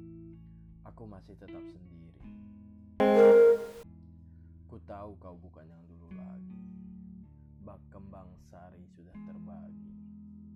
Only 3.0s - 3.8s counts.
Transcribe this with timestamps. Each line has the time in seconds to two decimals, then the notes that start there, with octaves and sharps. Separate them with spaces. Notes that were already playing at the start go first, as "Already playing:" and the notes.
Already playing: G#3 C4
3.16 A#4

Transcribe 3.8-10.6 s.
Ku tahu kau bukan yang dulu lagi. Bak kembang sari sudah terbagi.